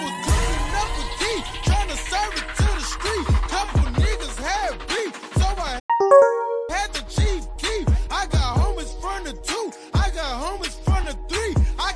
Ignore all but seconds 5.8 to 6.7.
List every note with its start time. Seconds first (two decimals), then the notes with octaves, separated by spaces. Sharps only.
5.90 A#5
6.00 G4
6.11 C#5
6.22 A#4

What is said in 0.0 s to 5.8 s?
was cleaning up a key, trying to serve it to the street. Couple niggas had beef, so I